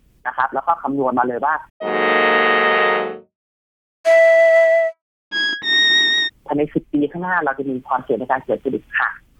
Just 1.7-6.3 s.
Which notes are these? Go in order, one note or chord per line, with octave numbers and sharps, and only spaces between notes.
D#2 G#2 F#3 A#3 A4 D#5
E5
G#6
A#6